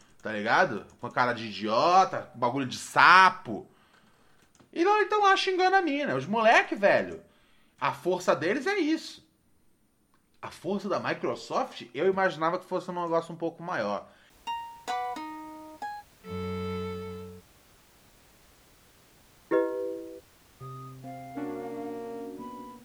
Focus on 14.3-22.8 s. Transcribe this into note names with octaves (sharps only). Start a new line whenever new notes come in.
A#5
B4 F#5 B5 D6
D#4
G#5
F#2 A4
E4 G4 B4 D#5
C3 D#6
C4 F5
A#3 C#4 D4 F#4
A#3 B3 B5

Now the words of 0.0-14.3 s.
tá ligado? Com a cara de idiota, bagulho de sapo. E não estão lá xingando a mina. Os moleques, velho, a força deles é isso. a força da Microsoft, eu imaginava que fosse um negócio um pouco maior.